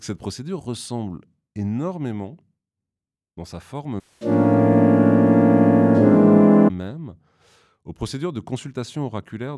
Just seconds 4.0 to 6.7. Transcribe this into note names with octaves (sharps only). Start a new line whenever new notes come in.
A2 F3 A#3 C#4 D4
E3 G#3 C4 D4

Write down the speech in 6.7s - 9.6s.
même, aux procédures de consultation oraculaire